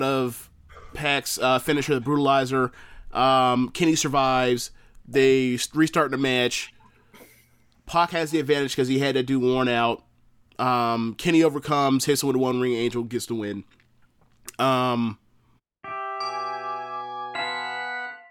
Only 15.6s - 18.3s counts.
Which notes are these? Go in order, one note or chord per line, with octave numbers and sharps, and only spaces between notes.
G4 E5
B2 G#5 D6
B3 F5 F#5 A5 C6 F#6 B6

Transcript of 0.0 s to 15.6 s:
of Pac's uh, finisher, the Brutalizer. Um, Kenny survives. They restart the match. Pac has the advantage because he had to do worn out. Um, Kenny overcomes, hits him with one ring angel, gets the win. Um,